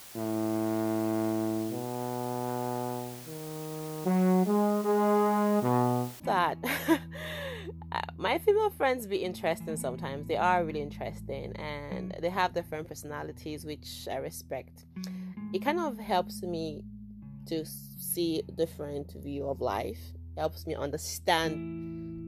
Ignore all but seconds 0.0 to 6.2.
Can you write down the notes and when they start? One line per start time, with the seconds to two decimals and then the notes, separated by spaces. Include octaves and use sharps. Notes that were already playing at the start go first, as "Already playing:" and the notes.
0.15 A2
1.70 B2
3.27 D#3
4.05 F#3
4.45 G#3
4.83 G#3
5.62 B2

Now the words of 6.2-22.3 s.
that my female friends be interesting sometimes. They are really interesting and they have different personalities, which I respect. It kind of helps me to see different view of life helps me understand